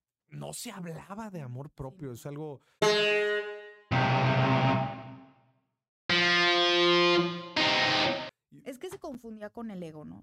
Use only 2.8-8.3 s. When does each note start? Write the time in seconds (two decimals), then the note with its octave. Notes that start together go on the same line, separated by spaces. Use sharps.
2.82 G#3
3.92 B1 C3
6.10 F3
7.57 C3 D#4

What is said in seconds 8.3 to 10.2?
Es que se confundía con el ego, ¿no?